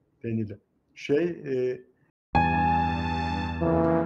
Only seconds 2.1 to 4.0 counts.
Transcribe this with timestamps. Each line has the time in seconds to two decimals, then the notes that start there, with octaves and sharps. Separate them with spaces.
2.35 E2 G2 G#5 A5
3.61 F2 C#3 E3 A#3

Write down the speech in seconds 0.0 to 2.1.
denilen şey e,